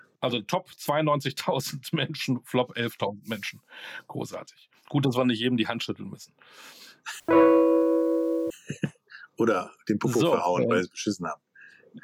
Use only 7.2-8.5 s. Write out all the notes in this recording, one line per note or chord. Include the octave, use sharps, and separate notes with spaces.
E4 B4 C#5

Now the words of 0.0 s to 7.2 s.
Also Top 92.000 Menschen, Flop 11.000 Menschen. Großartig. Gut, dass wir nicht jedem die Hand schütteln müssen.